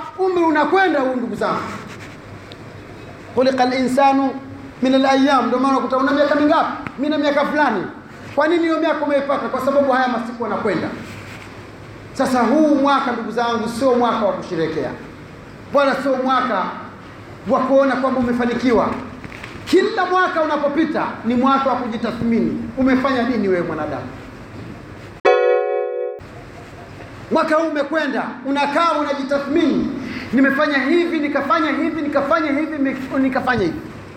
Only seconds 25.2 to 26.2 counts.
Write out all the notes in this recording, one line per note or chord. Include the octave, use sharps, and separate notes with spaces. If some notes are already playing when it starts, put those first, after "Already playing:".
F#4 G#4 B4 C#5 F#5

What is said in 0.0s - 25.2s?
umri unakwenda huu, ndugu zangu. Khuliqa al-insanu min al-ayyam, ndio maana kuta una miaka mingapi? mi na miaka fulani. Kwa nini hiyo miaka umeipata? Kwa sababu haya masiku yanakwenda. Sasa huu mwaka ndugu zangu, sio mwaka wa kusherekea, wala sio mwaka wa kuona kwamba umefanikiwa. Kila mwaka unapopita ni mwaka wa kujitathmini, umefanya nini wewe mwanadamu.